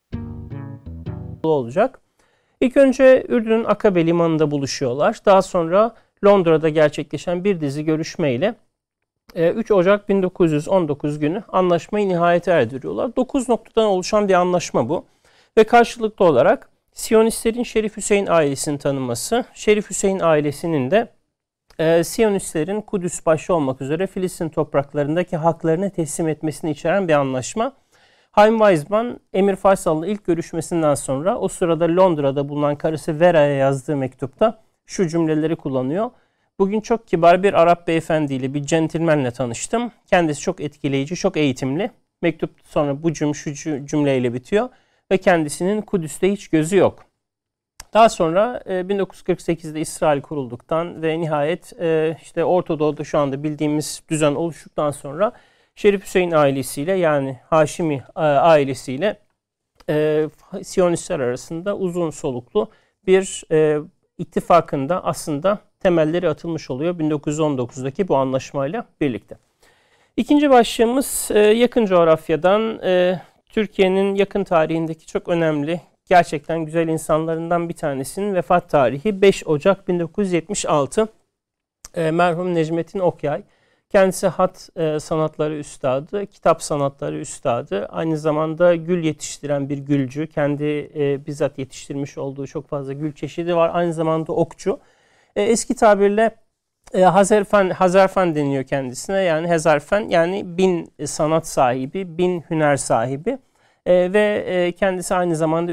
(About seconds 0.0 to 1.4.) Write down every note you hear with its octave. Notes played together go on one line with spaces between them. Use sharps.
F1 D2 G2 A#3
A2 C#3
E2
D2 G2 B2 E3